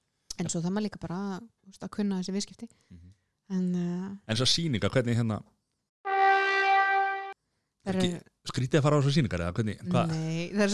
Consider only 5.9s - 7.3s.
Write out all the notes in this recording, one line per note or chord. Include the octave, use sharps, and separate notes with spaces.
G4